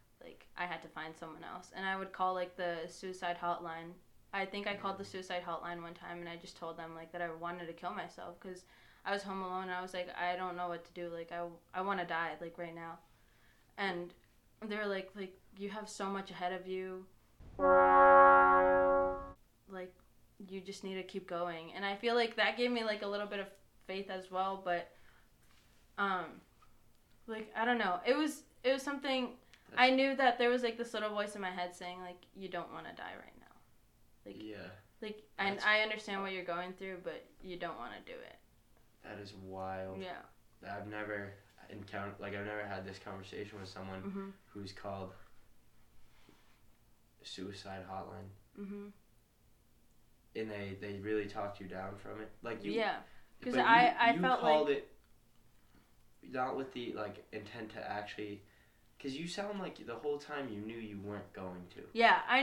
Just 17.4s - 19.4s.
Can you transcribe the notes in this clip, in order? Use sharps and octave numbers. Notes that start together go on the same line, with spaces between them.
F#3 C#4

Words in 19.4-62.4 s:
like you just need to keep going and i feel like that gave me like a little bit of faith as well but um like i don't know it was it was something i knew that there was like this little voice in my head saying like you don't want to die right now. Like yeah. like I, I understand what you're going through but you don't want to do it. That is wild. yeah. I've never encountered, like, I've never had this conversation with someone mhm who's called suicide hotline. Mhm and they, they really talked you down from it. Like, you, yeah. but I- you, I you felt called like- it not with the like intent to actually because you sound like the whole time you knew you weren't going to yeah i